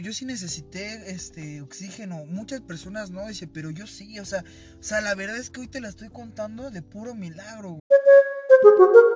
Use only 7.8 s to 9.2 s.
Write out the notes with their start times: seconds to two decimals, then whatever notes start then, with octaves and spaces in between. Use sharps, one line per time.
7.91 C#5
8.06 C#5
8.50 C5
8.64 G#4
8.78 F#4
8.94 A#4